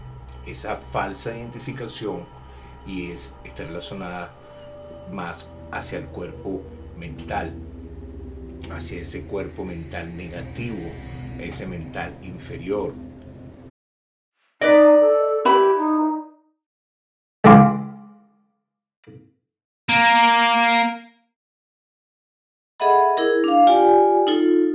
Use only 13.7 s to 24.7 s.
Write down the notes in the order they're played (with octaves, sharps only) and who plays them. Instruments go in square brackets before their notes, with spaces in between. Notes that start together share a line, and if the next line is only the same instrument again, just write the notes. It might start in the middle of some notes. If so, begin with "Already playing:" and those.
[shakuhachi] D#4 [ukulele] B4 D#5 [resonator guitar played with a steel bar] D5
[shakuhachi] A4
[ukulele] E4 B4 B5 [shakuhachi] G4
[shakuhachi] D#4
[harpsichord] C#2 G#2 E3 G4 F5 C6
[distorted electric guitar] A#3
[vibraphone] G#4 A4 D#5 E5 F#5 B5
E4 G#4 A#4
D4 F5
F4 G4 D5 G5 G#5
D#4 F4 A4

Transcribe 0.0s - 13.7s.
Esa falsa identificación y es, está relacionada más hacia el cuerpo mental, hacia ese cuerpo mental negativo, ese mental inferior